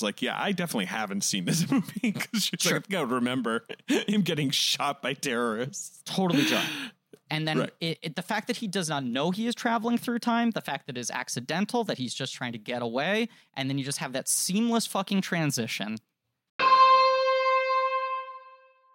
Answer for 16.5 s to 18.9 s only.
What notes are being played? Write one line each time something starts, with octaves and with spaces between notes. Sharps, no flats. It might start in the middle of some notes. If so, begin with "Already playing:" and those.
C5 C6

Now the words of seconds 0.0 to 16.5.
like, "Yeah, I definitely haven't seen this movie because she's Sure. like, I think I would remember him getting shot by terrorists." Totally jarring. And then Right. it, it, the fact that he does not know he is traveling through time, the fact that it is accidental, that he's just trying to get away, and then you just have that seamless fucking transition.